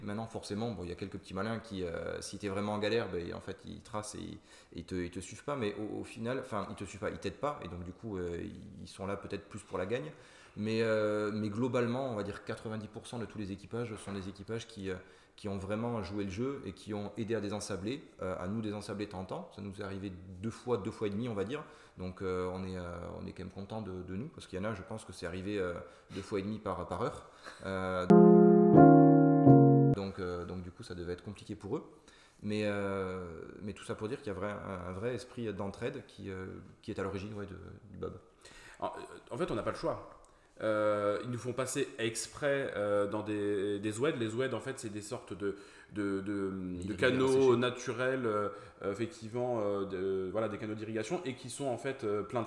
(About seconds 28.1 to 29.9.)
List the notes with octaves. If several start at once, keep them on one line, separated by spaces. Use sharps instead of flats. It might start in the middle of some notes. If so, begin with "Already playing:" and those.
Already playing: F3 G#3 F4
D#3 C#4 F4
C#3 A#3 F4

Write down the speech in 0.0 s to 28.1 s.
Maintenant forcément bon il y a quelques petits malins qui si tu es vraiment en galère ben, en fait ils tracent et, ils, ils te suivent pas mais au, final enfin ils te suivent pas ils t'aident pas et donc du coup ils sont là peut-être plus pour la gagne mais, mais globalement on va dire 90% de tous les équipages sont des équipages qui qui ont vraiment joué le jeu et qui ont aidé à désensabler, euh, à nous désensabler tant temps. Ça nous est arrivé deux fois, deux fois et demi, on va dire. Donc euh, on, est, euh, on est quand même content de, nous, parce qu'il y en a, je pense que c'est arrivé deux fois et demi par, heure.